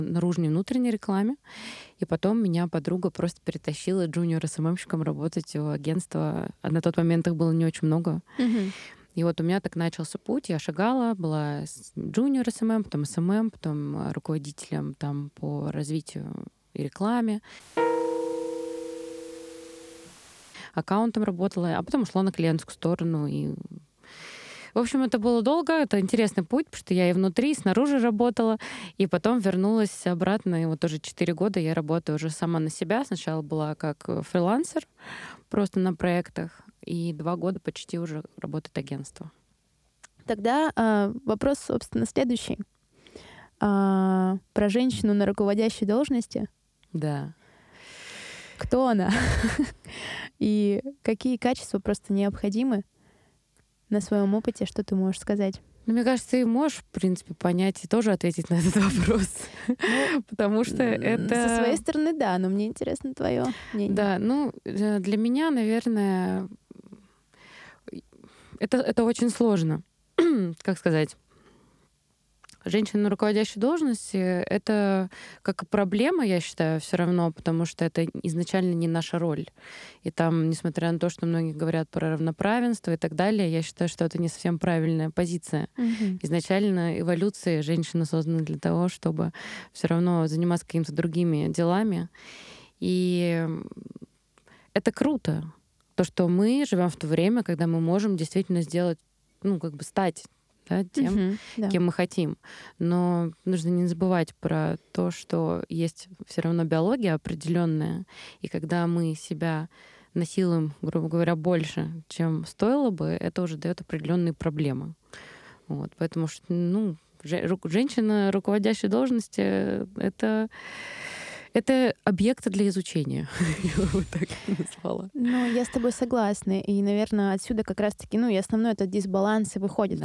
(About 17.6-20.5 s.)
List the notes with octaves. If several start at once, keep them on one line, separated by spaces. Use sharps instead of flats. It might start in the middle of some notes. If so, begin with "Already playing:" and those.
E4 A#4 B4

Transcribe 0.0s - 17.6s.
наружной внутренней рекламе, и потом меня подруга просто перетащила junior СММщиком работать в агентство. А на тот момент их было не очень много. Mm-hmm. И вот у меня так начался путь. Я шагала, была junior SMM, потом SMM, потом руководителем там по развитию и рекламе,